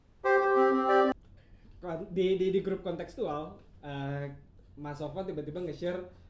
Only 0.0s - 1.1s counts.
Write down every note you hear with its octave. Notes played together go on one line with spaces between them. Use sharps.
G4 C5
G4
C4
C4
G4 D5